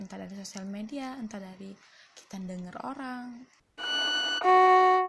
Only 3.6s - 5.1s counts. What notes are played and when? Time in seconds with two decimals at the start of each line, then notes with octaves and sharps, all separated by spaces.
3.82 F#6
4.44 F#4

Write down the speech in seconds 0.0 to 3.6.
Entah dari sosial media entah dari kita dengar orang